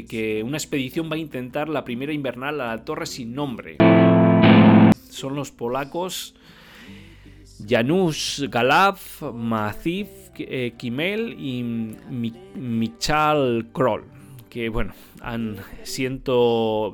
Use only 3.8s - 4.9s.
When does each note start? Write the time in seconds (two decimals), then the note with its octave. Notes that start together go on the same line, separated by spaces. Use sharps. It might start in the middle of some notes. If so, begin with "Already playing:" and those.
Already playing: A2 F3 A3 C4 E4
4.43 A2 F3 G#3 C4